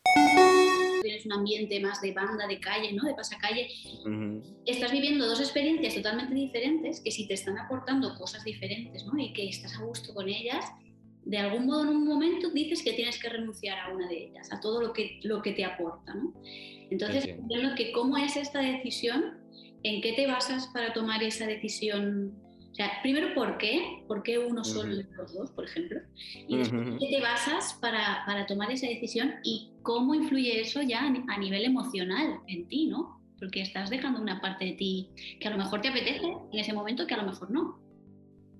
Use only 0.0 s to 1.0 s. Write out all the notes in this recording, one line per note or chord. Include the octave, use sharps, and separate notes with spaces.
F#5
D4
F#5
F#4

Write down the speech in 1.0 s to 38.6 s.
tienes un ambiente más de banda, de calle, ¿no? de pasacalle. Estás viviendo dos experiencias totalmente diferentes que si te están aportando cosas diferentes ¿no? y que estás a gusto con ellas, de algún modo en un momento dices que tienes que renunciar a una de ellas, a todo lo que, lo que te aporta. ¿no? Entonces, entiendo que cómo es esta decisión, en qué te basas para tomar esa decisión. O sea, primero, ¿por qué? ¿Por qué uno solo de los dos, por ejemplo? Y después, ¿qué te basas para, para, tomar esa decisión y cómo influye eso ya a nivel emocional en ti, ¿no? Porque estás dejando una parte de ti que a lo mejor te apetece en ese momento, que a lo mejor no.